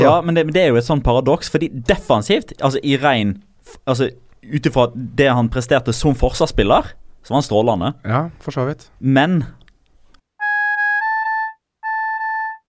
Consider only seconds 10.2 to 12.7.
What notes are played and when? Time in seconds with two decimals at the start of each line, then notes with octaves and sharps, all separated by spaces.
10.41 G#5
10.77 G#5
11.01 A5
11.25 A5
11.84 A5
12.19 A5